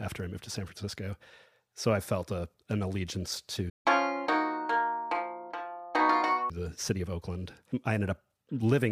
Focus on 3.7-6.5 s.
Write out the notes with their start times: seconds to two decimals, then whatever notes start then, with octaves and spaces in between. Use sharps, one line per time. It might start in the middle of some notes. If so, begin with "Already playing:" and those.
3.87 F3 C#4 F4
4.28 A#3 D#4 F#4
4.69 A#3
5.11 F3
5.53 F3
5.95 B2 D#4 F#4
6.09 F4
6.24 F#4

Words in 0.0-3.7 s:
after I moved to San Francisco. So I felt a, an allegiance to